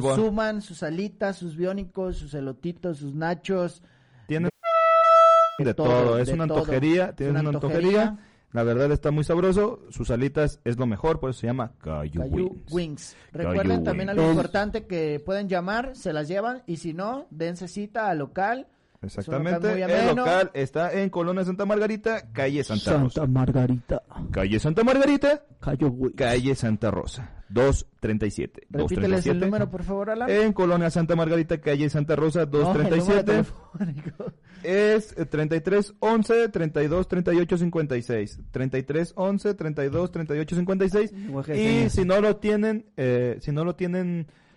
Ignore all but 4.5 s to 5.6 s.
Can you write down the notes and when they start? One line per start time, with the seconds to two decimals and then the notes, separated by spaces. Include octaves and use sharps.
4.65 E5
5.03 E5